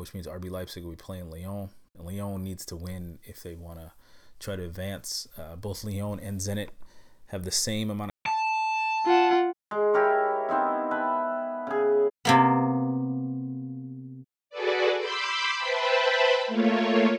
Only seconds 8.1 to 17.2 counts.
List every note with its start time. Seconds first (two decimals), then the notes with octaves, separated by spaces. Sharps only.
8.26 A5
9.06 F4 F#5
9.71 G#3
9.94 E4 G4 A#4 C#5
10.49 B3 C4 D#4 E4
10.91 B4 E5 A5
11.67 C#3 G#4
12.25 C3 A#3 B3
14.50 F#4 G#4 A4 B4 D5
14.97 B5 C6 D6 E6 G6
15.57 B4 C5 E5 G5 A5 B5
16.47 A3 A#3 F4 C#5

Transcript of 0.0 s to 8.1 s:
which means RB Leipzig will be playing Lyon. And Lyon needs to win if they want to try to advance. Uh, both Lyon and Zenit have the same amount